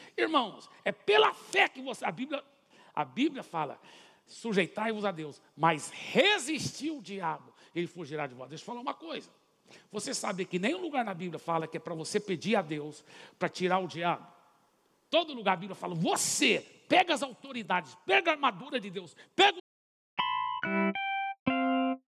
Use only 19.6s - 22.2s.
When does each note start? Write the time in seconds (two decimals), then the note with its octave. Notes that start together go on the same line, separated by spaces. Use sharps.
20.19 A5 B5 C6
20.63 G3 E4 F#6
20.95 G5
21.47 C4 F5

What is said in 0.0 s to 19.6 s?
Irmãos, é pela fé que você. A Bíblia, a Bíblia fala: sujeitai-vos a Deus, mas resistir o diabo, ele fugirá de vós. Deixa eu falar uma coisa. Você sabe que nenhum lugar na Bíblia fala que é para você pedir a Deus para tirar o diabo. Todo lugar a Bíblia fala: você pega as autoridades, pega a armadura de Deus, pega